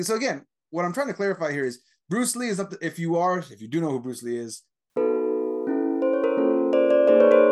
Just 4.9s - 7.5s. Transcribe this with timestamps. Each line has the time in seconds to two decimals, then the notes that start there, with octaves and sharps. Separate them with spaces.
4.96 B3 D#4 F#4 A4 B4
5.67 C#4 E4 A4
6.02 C5
6.13 C#5
6.24 A#4 C5
6.37 A#3 C#4 F4 A4
6.73 C5 D5
6.90 C5 D5
7.07 A#3 D#4 G#4 C5 D5
7.20 B4 C#5
7.31 A#4 C5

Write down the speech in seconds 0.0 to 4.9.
So again, what I'm trying to clarify here is Bruce Lee is up. To, if you are, if you do know who Bruce Lee is,